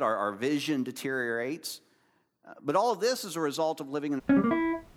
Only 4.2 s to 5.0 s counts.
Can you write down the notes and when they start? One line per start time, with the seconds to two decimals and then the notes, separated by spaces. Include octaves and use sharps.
4.29 C#4
4.37 G3
4.44 A#3
4.51 E4